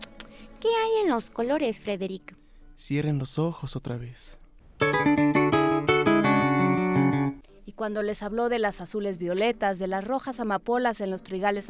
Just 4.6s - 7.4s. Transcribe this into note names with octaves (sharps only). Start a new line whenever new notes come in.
D3 A4 C#5
G#4 B4
D3
D4
D3 D4
D3 D4 F#4
D3 E4 G#4
D3
D3 F#4 A4
G#3 E4 G#4
C#3 D4 F#4
C#3
F#3
F#3
C#3
C#3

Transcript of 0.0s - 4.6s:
¿Qué hay en los colores, Frederick? Cierren los ojos otra vez.